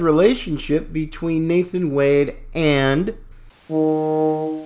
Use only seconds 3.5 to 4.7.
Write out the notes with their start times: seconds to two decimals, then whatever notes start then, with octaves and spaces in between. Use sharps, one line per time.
3.71 D#3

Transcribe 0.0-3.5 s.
relationship between Nathan Wade and